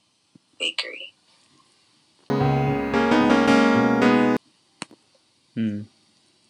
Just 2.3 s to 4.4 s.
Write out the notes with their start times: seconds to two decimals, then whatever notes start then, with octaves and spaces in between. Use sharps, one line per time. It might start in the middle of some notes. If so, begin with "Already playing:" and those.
Already playing: C#3 G#3 A#3 B3
2.40 C#2
2.67 C#3
2.94 A#3 C#4 G#4
3.11 B3 D#4
3.20 G#3
3.30 A#3 C#4
3.47 G#3 A#3 C#4
3.75 B2
4.01 G#3 B3 D#4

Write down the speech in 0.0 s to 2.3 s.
bakery.